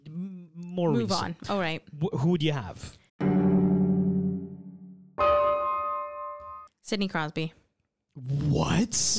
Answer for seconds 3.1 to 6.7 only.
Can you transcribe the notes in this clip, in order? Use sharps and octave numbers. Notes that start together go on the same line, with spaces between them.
F#2 D3 G3
D5 C6 D#6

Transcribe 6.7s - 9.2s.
Sidney Crosby. What?